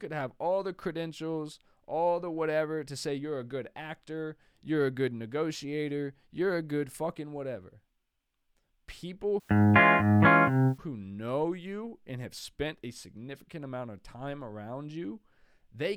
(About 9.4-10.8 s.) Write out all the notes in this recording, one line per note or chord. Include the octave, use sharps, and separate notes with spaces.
G#2
E3 G#3 C#4 F4
G#2
E3 G#3 C#4 F4
C3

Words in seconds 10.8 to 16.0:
who know you and have spent a significant amount of time around you, They